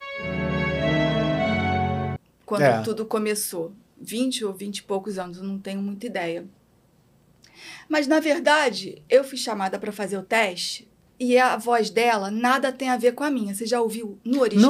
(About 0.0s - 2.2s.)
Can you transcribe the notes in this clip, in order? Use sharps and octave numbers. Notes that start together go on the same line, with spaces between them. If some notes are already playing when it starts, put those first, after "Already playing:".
Already playing: C#5
D#2 C#3 F#3 A3
C#5
C#2 C3 D#3 A3 E5
F#2 C#3 F#3 A3 F#5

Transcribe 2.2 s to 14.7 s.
quando É. tudo começou. 20 ou 20 e poucos anos, eu não tenho muita ideia. Mas, na verdade, eu fui chamada para fazer o teste e a voz dela nada tem a ver com a minha. Você já ouviu no original?